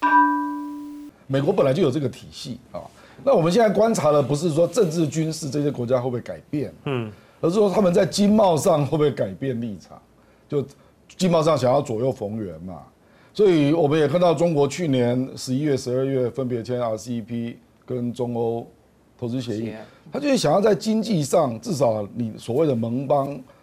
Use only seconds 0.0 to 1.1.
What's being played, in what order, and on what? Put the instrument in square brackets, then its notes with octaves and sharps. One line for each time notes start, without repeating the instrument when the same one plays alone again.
[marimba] D4 B5 G6